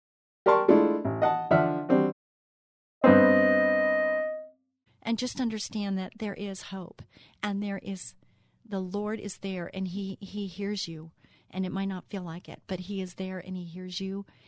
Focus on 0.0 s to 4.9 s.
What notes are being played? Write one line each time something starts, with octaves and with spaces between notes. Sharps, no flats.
G4 A#4 D5 A5 C6 C#6
G#3 A3 D4 E4 F4
A1
D#5 F#5 A5
D3 F3 D4 E5 F#5 F6
G3 C4 D4 F#4
G2 B3 C4 D#5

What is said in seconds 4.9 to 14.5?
And just understand that there is hope and there is the Lord is there and he he hears you and it might not feel like it, but he is there and he hears you